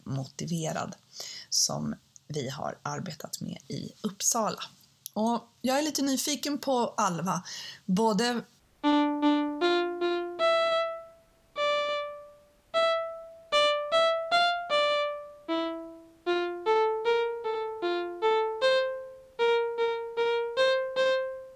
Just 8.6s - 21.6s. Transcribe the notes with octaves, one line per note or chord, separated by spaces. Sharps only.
D4
D4
F4
F4
E5
D5
E5
D5
E5
F5
D5
E4
F4
A4
A#4
A4
F4
A4
C5
A#4
A#4
A#4
C5
C5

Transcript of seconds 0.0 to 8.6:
Motiverad som vi har arbetat med i Uppsala. Och jag är lite nyfiken på Alva, både